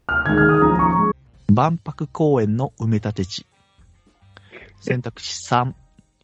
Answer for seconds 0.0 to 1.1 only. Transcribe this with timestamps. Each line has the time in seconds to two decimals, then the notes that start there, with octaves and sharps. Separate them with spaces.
0.09 F6
0.26 D#3 G#3 D#4 G#6
0.38 F6
0.49 D#6
0.61 F3 C#4 A#5
0.74 A#5
0.79 C#6
0.97 G#3